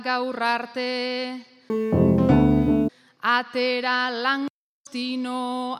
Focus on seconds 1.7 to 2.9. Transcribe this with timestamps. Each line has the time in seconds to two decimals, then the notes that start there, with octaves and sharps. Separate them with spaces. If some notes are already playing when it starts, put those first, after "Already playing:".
Already playing: A3
1.92 F2 C3 E3 G#3
2.18 C4
2.29 D2 D3 A3 B3
2.66 D3 A3